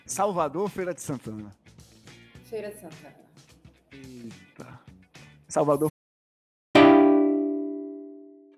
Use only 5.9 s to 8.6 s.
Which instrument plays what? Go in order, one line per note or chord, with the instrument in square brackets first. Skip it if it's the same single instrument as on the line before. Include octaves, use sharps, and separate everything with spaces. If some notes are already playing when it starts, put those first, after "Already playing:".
[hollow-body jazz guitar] D4 E4 G4 D#5 F5 G5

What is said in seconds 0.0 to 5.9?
Salvador ou Feira de Santana? Feira de Santana. Eita. Salvador